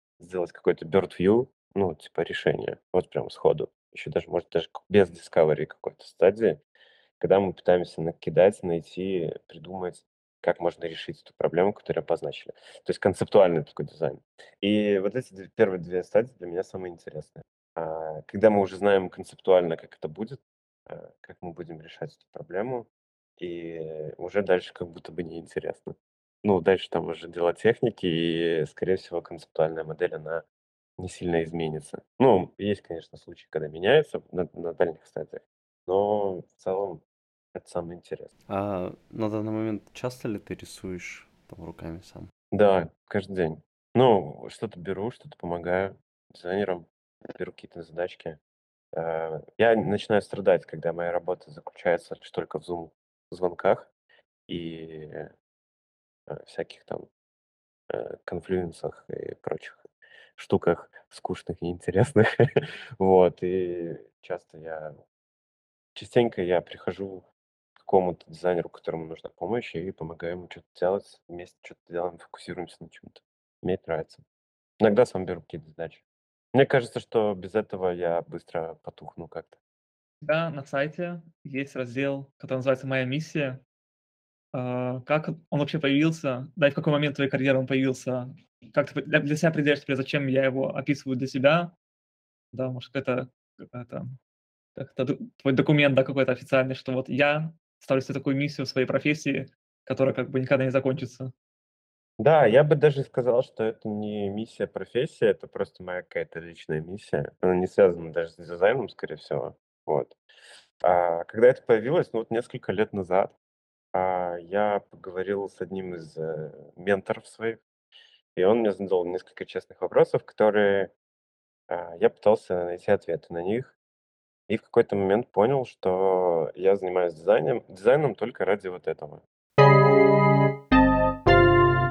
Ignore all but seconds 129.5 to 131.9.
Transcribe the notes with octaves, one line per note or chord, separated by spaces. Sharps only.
C#3 G3 G#4 D#5 B5 C7
G1 C4 D#5 A5
G1 C3 F4 C6 F6 A6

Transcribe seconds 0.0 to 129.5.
сделать какой-то bird view, ну, типа решение, вот прям сходу. Еще даже, может, даже без discovery какой-то стадии, когда мы пытаемся накидать, найти, придумать, как можно решить эту проблему, которую обозначили. То есть концептуальный такой дизайн. И вот эти первые две стадии для меня самые интересные. А, Когда мы уже знаем концептуально, как это будет, а, как мы будем решать эту проблему, и уже дальше как будто бы неинтересно. Ну, дальше там уже дела техники, и, скорее всего, концептуальная модель, она не сильно изменится. Ну, есть, конечно, случаи, когда меняется на, на дальних стадиях, но в целом это самое интересное. А на данный момент часто ли ты рисуешь там руками сам? Да, каждый день. Ну, что-то беру, что-то помогаю дизайнерам, беру какие-то задачки. Э, Я начинаю страдать, когда моя работа заключается лишь только в зум-звонках и э, всяких там э, конфлюенсах и прочих штуках скучных и интересных. Вот, и часто я, частенько я прихожу к какому-то дизайнеру, которому нужна помощь, и помогаю ему что-то делать, вместе что-то делаем, фокусируемся на чем-то. Мне это нравится. Иногда сам беру какие-то задачи. Мне кажется, что без этого я быстро потухну как-то. Тебя на сайте есть раздел, который называется «Моя миссия». А, Как он вообще появился? Да, и в какой момент твоей карьеры он появился? Как ты для себя определяешь, теперь, зачем я его описываю для себя? Да, может, это какая-то как-то твой документ, да, какой-то официальный, что вот я ставлю себе такую миссию в своей профессии, которая как бы никогда не закончится. Да, я бы даже сказал, что это не миссия, профессия, это просто моя какая-то личная миссия. Она не связана даже с дизайном, скорее всего. Вот. А когда это появилось, ну вот несколько лет назад, а, я поговорил с одним из э, менторов своих, и он мне задал несколько честных вопросов, которые а, я пытался найти ответы на них. И в какой-то момент понял, что я занимаюсь дизайном, дизайном только ради вот этого.